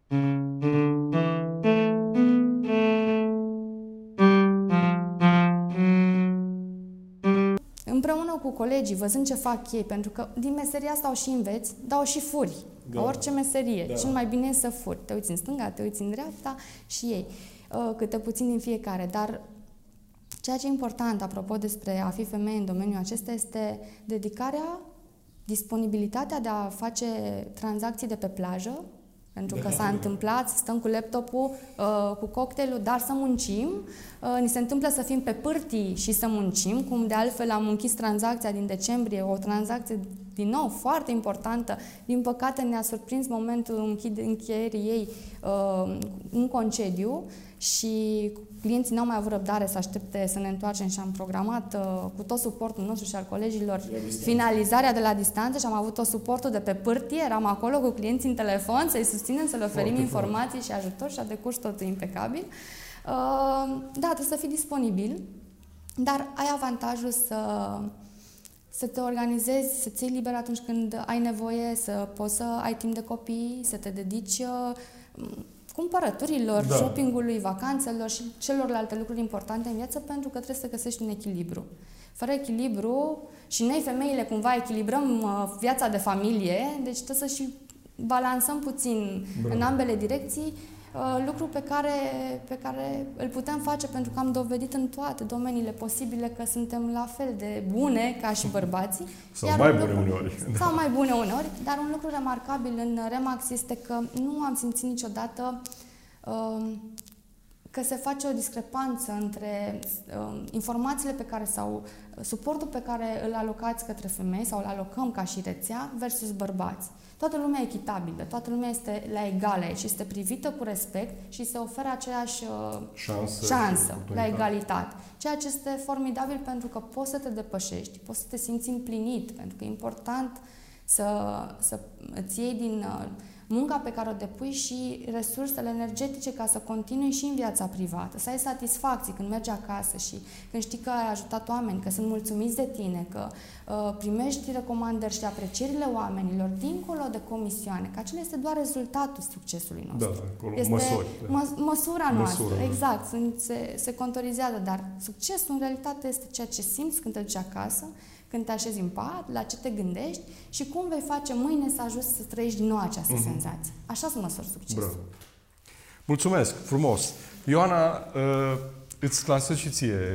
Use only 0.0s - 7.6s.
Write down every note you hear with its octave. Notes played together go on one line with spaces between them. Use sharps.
C#3
D3
E3
A3
B3
A3
G3
F3
F3
F#3
G3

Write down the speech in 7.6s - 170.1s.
împreună cu colegii, văzând ce fac ei, pentru că din meseria asta o și înveți, dar o și furi, da. ca orice meserie. Da. Cel mai bine e să furi. Te uiți în stânga, te uiți în dreapta și ei. Uh, câte puțin din fiecare, dar ceea ce e important, apropo despre a fi femeie în domeniul acesta, este dedicarea, disponibilitatea de a face tranzacții de pe plajă, pentru că s-a întâmplat să stăm cu laptopul, uh, cu cocktailul, dar să muncim. Uh, ni se întâmplă să fim pe pârtii și să muncim, cum de altfel am închis tranzacția din decembrie, o tranzacție din nou, foarte importantă. Din păcate ne-a surprins momentul încheierii ei uh, un concediu și clienții n-au mai avut răbdare să aștepte să ne întoarcem și am programat uh, cu tot suportul nostru și al colegilor finalizarea de la distanță și am avut tot suportul de pe pârtie, eram acolo cu clienții în telefon să-i susținem, să le oferim foarte informații frumos. și ajutor și a decurs totul impecabil. Uh, da, trebuie să fii disponibil, dar ai avantajul să să te organizezi, să-ți iei liber atunci când ai nevoie, să poți să ai timp de copii, să te dedici uh, cumpărăturilor, da. shoppingului, vacanțelor și celorlalte lucruri importante în viață pentru că trebuie să găsești un echilibru. Fără echilibru, și noi femeile cumva echilibrăm uh, viața de familie, deci trebuie să și balansăm puțin Bravo. în ambele direcții Uh, lucru pe care, pe care îl putem face pentru că am dovedit în toate domeniile posibile că suntem la fel de bune ca și bărbații. Sau Iar mai bune lucru, uneori. Sau mai bune uneori, dar un lucru remarcabil în Remax este că nu am simțit niciodată uh, că se face o discrepanță între uh, informațiile pe care sau suportul pe care îl alocați către femei sau îl alocăm ca și rețea versus bărbați. Toată lumea e echitabilă, toată lumea este la egale și este privită cu respect și se oferă aceeași uh, șansă, șansă la egalitate. Ceea ce este formidabil pentru că poți să te depășești, poți să te simți împlinit, pentru că e important să, să îți iei din uh, munca pe care o depui și resursele energetice ca să continui și în viața privată, să ai satisfacții când mergi acasă și când știi că ai ajutat oameni, că sunt mulțumiți de tine, că uh, primești recomandări și aprecierile oamenilor dincolo de comisioane, că acela este doar rezultatul succesului nostru. Da, acolo este măsori. Da. Mă, măsura noastră, măsura, exact, se, se contorizează, dar succesul în realitate este ceea ce simți când te duci acasă, când te așezi în pat, la ce te gândești și cum vei face mâine să ajungi să trăiești din nou această uh-huh. senzație. Așa sunt măsori succesul. Bravo. Mulțumesc, frumos. Ioana, uh, îți lansez și ție